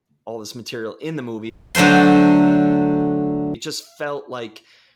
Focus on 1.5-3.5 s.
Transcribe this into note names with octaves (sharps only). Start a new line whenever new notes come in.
D3 F#3 A3 C5 C6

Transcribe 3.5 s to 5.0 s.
It just felt like